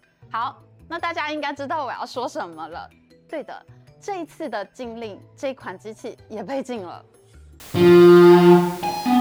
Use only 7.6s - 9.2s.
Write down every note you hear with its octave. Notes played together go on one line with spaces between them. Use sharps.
F3
G#5
B3